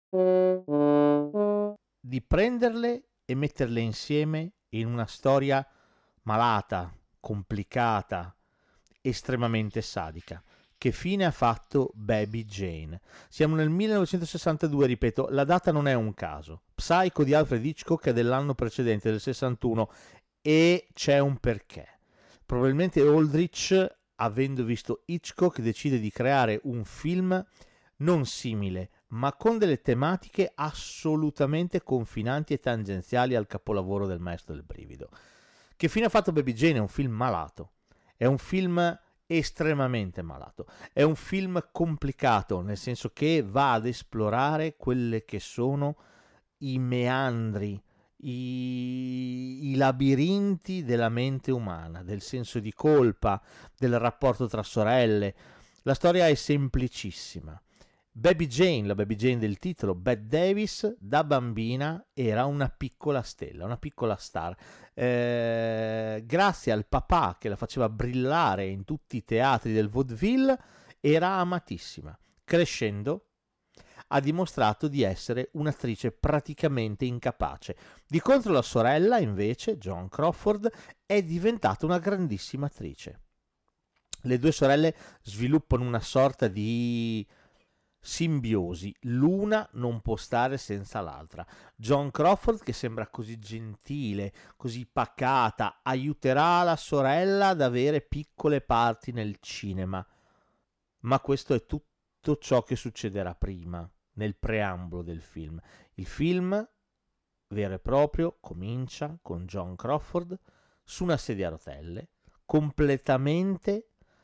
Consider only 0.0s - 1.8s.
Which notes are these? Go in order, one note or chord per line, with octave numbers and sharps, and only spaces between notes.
F#3
D3
G#3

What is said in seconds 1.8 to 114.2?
di prenderle e metterle insieme in una storia malata, complicata, estremamente sadica. Che fine ha fatto Baby Jane? Siamo nel 1962, ripeto, la data non è un caso. Psycho di Alfred Hitchcock è dell'anno precedente, del 61, e c'è un perché. Probabilmente Aldrich, avendo visto Hitchcock, decide di creare un film non simile, ma con delle tematiche assolutamente confinanti e tangenziali al capolavoro del maestro del brivido. Che fine ha fatto Baby Jane? È un film malato. È un film estremamente malato. È un film complicato, nel senso che va ad esplorare quelle che sono i meandri, i, i, labirinti della mente umana, del senso di colpa, del rapporto tra sorelle. La storia è semplicissima. Baby Jane, la Baby Jane del titolo, Bette Davis, da bambina era una piccola stella, una piccola star. Eh, grazie al papà che la faceva brillare in tutti i teatri del vaudeville, era amatissima. Crescendo, ha dimostrato di essere un'attrice praticamente incapace. Di contro la sorella, invece, Joan Crawford, è diventata una grandissima attrice. Le due sorelle sviluppano una sorta di simbiosi, l'una non può stare senza l'altra. John Crawford, che sembra così gentile, così pacata, aiuterà la sorella ad avere piccole parti nel cinema. Ma questo è tutto ciò che succederà prima, nel preambolo del film. Il film, vero e proprio, comincia con John Crawford su una sedia a rotelle, completamente